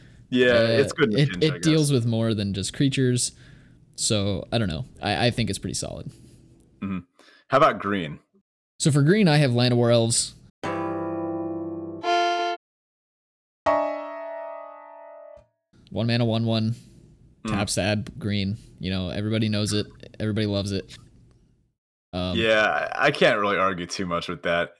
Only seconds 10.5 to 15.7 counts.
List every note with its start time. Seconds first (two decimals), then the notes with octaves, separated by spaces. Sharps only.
10.63 G2 E3 F3
12.04 F4 A4
13.66 D4 D#5 E5 G#5 A#5 C#6